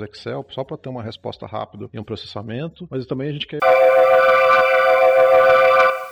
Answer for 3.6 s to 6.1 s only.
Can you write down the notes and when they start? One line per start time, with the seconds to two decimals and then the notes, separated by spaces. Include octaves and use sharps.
3.62 C5 E5 F#5 D6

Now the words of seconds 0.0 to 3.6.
Excel só para ter uma resposta rápida e um processamento, mas também a gente quer